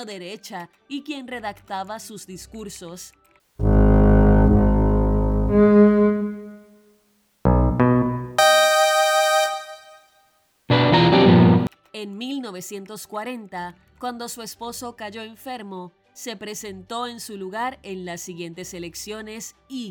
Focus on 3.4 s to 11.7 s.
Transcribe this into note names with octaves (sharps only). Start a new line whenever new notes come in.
G#1
G#1
G#3
B1
B2
D#5 G5
B2 D4 B4
E2 E3 F4 A#5
F#3 C4 D4 G4
G2 A#2 F3 B3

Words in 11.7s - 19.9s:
En 1940, cuando su esposo cayó enfermo, se presentó en su lugar en las siguientes elecciones y